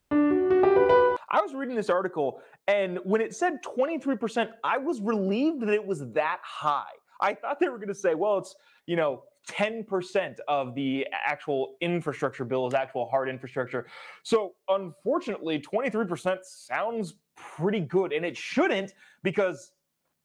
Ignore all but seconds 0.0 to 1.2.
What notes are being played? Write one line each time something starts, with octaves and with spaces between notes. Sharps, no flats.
D4
F#4
F#4
G4
B4
B4